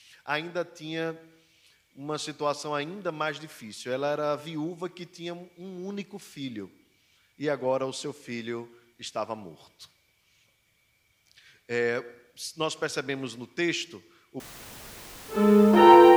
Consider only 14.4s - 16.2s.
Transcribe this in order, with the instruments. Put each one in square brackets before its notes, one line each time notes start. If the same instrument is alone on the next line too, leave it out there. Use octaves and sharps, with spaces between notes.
[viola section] G#3 A4
[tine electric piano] F4 A4 B4 [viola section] G5 A#5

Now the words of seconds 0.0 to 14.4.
ainda tinha uma situação ainda mais difícil. Ela era viúva que tinha um único filho e agora o seu filho estava morto. É, nós percebemos no texto o